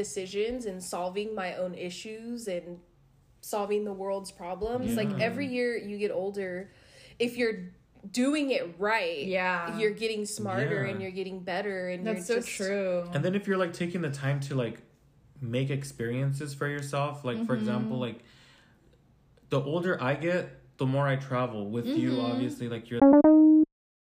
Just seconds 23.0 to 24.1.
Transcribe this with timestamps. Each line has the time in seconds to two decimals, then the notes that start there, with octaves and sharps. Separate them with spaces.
23.02 C#4
23.13 D4
23.24 D#4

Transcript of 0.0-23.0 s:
decisions and solving my own issues and solving the world's problems. Like every year you get older, if you're doing it right, Yeah. you're getting smarter Yeah. and you're getting better. And That's you're so just, true. And then if you're like taking the time to like make experiences for yourself, like for example, like the older I get, the more I travel with you. Obviously, like you're